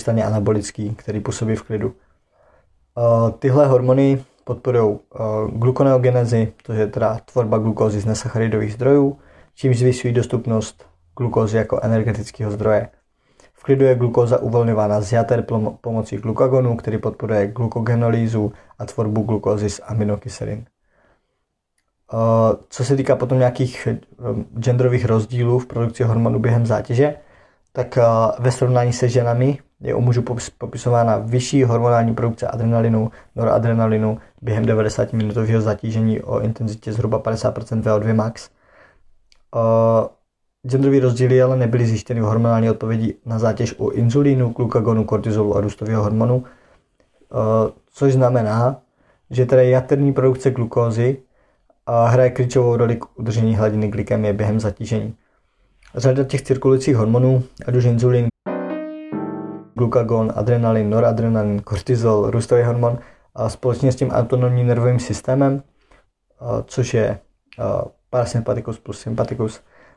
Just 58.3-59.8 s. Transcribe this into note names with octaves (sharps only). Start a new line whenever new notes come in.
F#3 C4 D4 B4 D#5
D#4
A2 D#3 G3 A3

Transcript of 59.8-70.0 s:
glukagon, adrenalin, noradrenalin, kortizol, růstový hormon, a společně s tím autonomním nervovým systémem, eh, což je parasympatikus plus sympatikus,